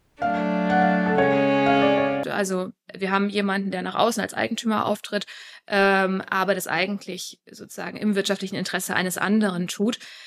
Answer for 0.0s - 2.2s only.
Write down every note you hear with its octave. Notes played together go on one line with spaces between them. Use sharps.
F#3 A3 D4 F5
F#5
F5
A4
C#3 G#3 C#4 C#5
F5
D5
C#5